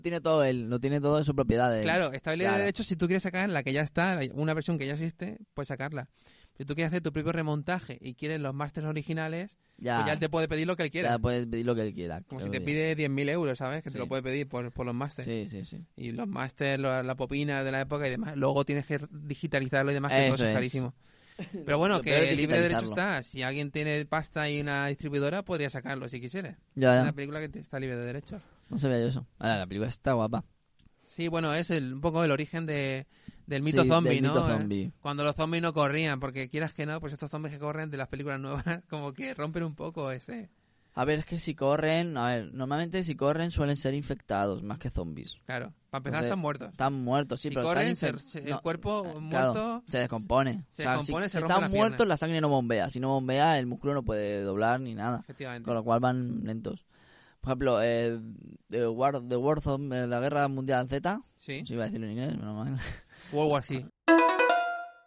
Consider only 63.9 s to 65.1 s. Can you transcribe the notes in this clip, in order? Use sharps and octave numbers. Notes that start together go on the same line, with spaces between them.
E4
B4
F#4
B4
F5